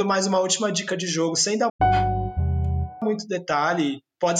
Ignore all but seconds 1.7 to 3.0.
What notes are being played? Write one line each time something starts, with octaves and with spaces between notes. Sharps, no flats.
G1 G2 D3 F#3 F#5
E2 C3 G3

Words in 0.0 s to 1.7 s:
mais uma última dica de jogo, sem dar